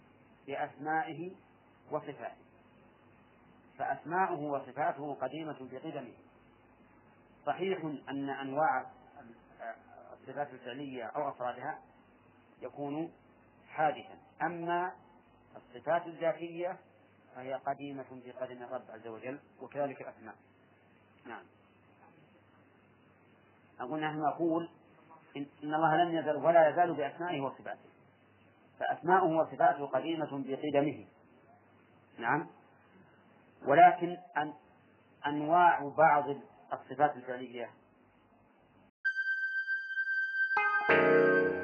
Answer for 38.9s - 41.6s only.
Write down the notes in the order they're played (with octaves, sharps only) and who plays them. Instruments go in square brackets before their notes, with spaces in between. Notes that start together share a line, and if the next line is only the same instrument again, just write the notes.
[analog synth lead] G6
[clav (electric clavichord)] G#4
[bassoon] F#2 [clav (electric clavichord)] D#3 G#3 A3